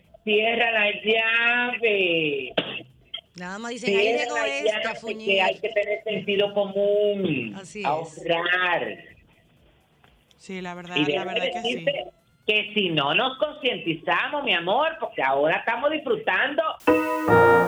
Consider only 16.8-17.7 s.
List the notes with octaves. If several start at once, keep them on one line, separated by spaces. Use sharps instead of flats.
D#4 B4 E7
A#1 F2 A#4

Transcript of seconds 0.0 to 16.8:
cierra la llave. Nada más dicen, ahí llegó esta, que hay que tener sentido común, Así es. ahorrar. Sí, la verdad, Y la verdad que sí. Que si no nos concientizamos, mi amor, porque ahora estamos disfrutando